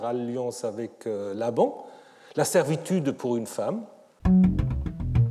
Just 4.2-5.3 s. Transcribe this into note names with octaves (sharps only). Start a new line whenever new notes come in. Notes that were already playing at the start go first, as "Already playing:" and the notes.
F#3
F1
C3
C#2
E3
E1
A#2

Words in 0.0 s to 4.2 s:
alliance avec euh, Laban, la servitude pour une femme,